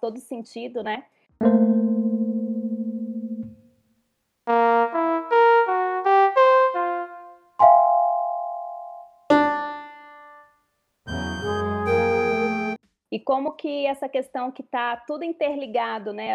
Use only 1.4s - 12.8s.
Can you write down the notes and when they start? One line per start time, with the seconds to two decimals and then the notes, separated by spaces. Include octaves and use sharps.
1.41 A3 A#3 C5
4.48 A#3
4.93 E4
5.31 A#4
5.68 F#4
6.05 G4
6.37 C5
6.75 F4
7.59 E5 F5 G5 G#5 C6
9.30 D4
11.07 E2 C#3 F#3 G6
11.41 F#2 G#3 G#4
11.86 F3 A#3 A#4 G5
12.29 A3